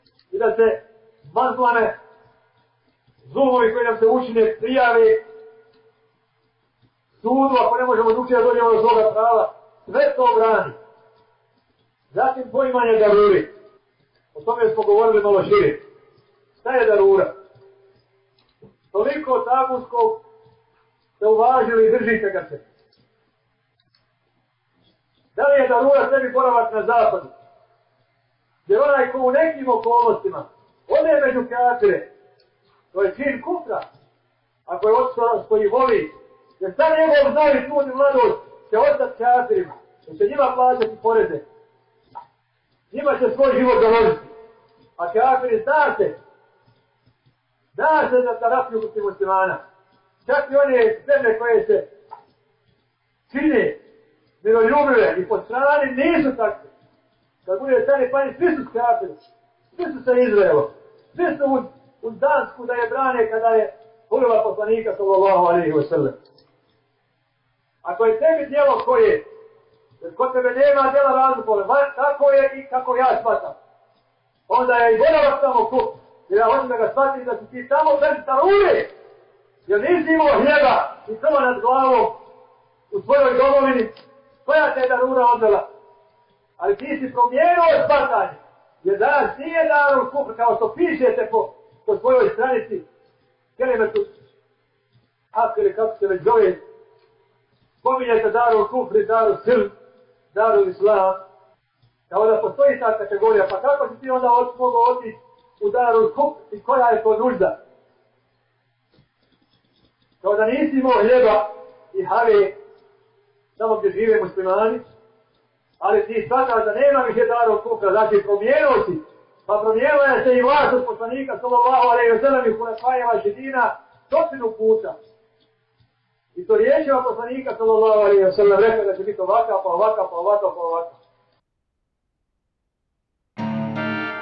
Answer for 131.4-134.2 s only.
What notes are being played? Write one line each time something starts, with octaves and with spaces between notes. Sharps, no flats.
A2 D3 A3 A#5
D#4 G4 A4 F5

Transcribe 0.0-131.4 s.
i da se mazlane zumovi koji nam se učine prijave sudu, ako ne možemo dući da dođemo do svoga prava, sve to brani. Zatim poimanje daruri. O tome smo govorili malo šire. Šta je darura? Toliko tabuskog se uvažili i držite ga se. Da li je darura sebi boravak na zapadu? Jer onaj ko u nekim okolnostima ode među kafire, to je čin kufra, ako je otac koji voli, jer sad njegov znaju sud i mladost će ostati kafirima, jer će njima plaćati poreze. Njima će svoj život založiti. A kafiri zna se, zna se za terapiju kod muslimana. Čak i one zemlje koje se čine miroljubive i po strani nisu takve. Kad bude stani pani, svi su skapili. Svi su sa Izraelom, Svi su u, Dansku da je brane kada je hurva poslanika sallallahu alaihi wa sallam. Ako je tebi djelo koje, jer kod tebe nema djela razlikove, tako je i kako ja shvatam. Onda je i boravak tamo kup. Jer ja hoćem da ga shvatim da si ti tamo bez tarure. Jer nisi imao hljeba i crva nad glavom u svojoj domovini, koja te je darura odvela. Ali ti si promijenuo shvatanje. Jer danas nije darur kup kao što pišete po, po svojoj stranici. Kelimetu Akele, kako se već zove. Spominjete daru kufri, daru sil, daru islam. Kao da postoji ta kategorija. Pa kako si ti onda od, mogao otići u daru kufr i koja je to nužda? Kao da nisi imao hljeba i have samo gdje žive muslimani, ali ti shvataš da nema više daru kufra, znači promijenio si, pa promijenio je se i vlast od poslanika, sallallahu alaihi wa sallam, i hulefajeva židina, stotinu puta. I to riječeva poslanika, sallallahu alaihi wa sallam, rekao da će biti ovaka, pa ovaka, pa ovaka, pa ovaka.